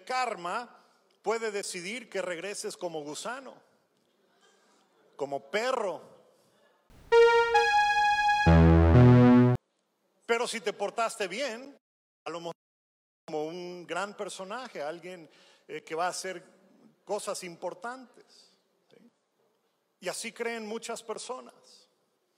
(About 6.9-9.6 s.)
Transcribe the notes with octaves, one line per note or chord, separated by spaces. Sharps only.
A#4
G#5
E2
B2